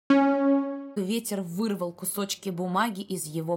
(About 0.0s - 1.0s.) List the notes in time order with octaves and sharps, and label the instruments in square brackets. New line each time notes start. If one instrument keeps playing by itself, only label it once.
[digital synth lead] C#4